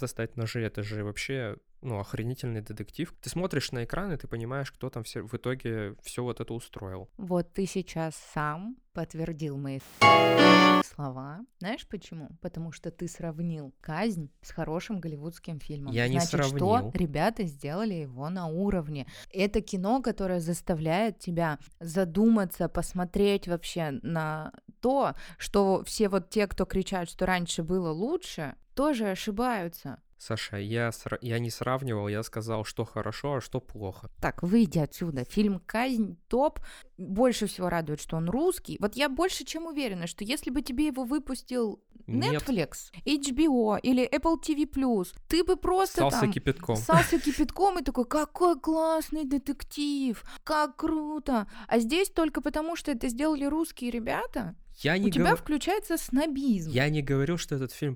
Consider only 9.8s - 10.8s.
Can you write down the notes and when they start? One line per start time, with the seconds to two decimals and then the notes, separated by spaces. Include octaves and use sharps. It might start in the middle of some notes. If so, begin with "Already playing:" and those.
10.01 B2 E3 G3 G#4 F5 C#6
10.37 F#3 D4